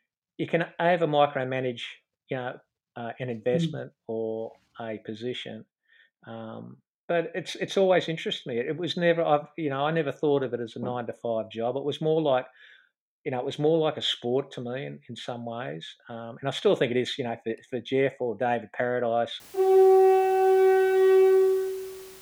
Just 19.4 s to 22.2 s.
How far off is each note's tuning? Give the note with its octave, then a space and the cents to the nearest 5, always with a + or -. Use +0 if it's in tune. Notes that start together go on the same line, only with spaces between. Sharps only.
F#4 +45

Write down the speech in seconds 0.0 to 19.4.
you can over micromanage, you know, uh, an mm. investment mm. or a position. Um, but it's it's always interested me. It was never I've you know I never thought of it as a nine to five job. It was more like you know, it was more like a sport to me in, in some ways. Um, and I still think it is, you know, for, for Geoff or David Paradice